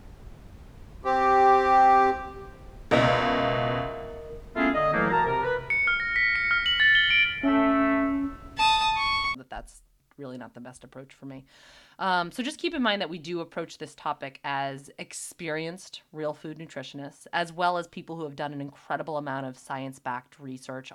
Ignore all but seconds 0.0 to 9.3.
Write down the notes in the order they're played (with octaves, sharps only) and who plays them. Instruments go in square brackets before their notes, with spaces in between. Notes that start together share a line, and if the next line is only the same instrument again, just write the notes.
[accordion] C4 G4
[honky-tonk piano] C#2 B2 [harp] A#4 D#5 E5
[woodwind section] A3 B3 C#4 E4 F4 G#4
D3 D#5
A2 E3 F#3 A3 A#3
F#4 A#4 A5 A#5
C3 A#4
B4
[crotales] C#7
F6
A#6
B6
C#7
F6
F#7
A6
G7
D7
[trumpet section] A3 E5 [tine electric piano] C#4
[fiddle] A5 D#6
C#6